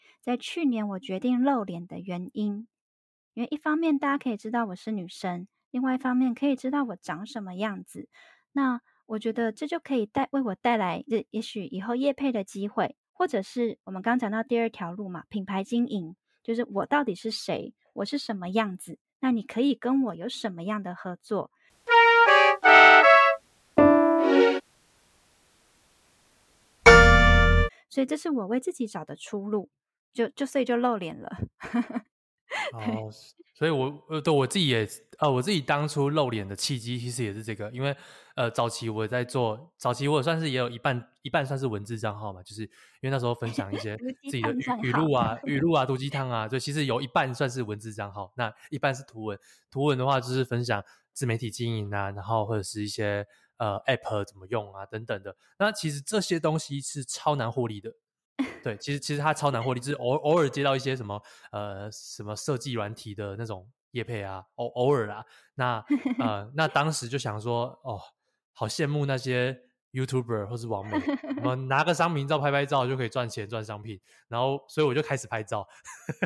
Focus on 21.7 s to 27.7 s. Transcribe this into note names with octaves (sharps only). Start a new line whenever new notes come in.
A#4
G4 G#4 C#5 D5 G5 G#5
D#4 G4 A4 E5 F#5
C#5 E5
D4 E4
C#4 F#4 A#4
D#1 E2 A#3 A#4 D5 F6 A6 C#7